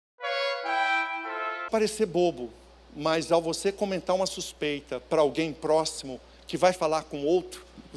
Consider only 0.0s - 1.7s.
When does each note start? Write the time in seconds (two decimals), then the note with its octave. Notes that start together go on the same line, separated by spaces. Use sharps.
0.20 B4 C#5 F5
0.64 E4 G5
1.25 F4 A4 C5 E5